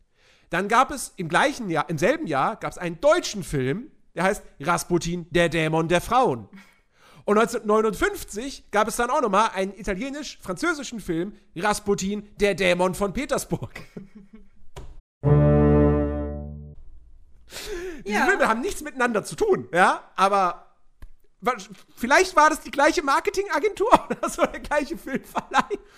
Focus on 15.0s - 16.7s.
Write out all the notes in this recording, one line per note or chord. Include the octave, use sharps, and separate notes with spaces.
D2 D3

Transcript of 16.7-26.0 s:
Diese Ja. Filme haben nichts miteinander zu tun, ja, aber vielleicht war das die gleiche Marketingagentur oder so der gleiche Filmverleih,